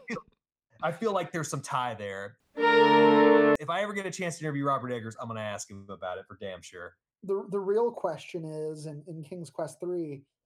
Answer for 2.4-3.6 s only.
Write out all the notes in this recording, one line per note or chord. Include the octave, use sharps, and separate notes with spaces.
D3 A3 D4 A#4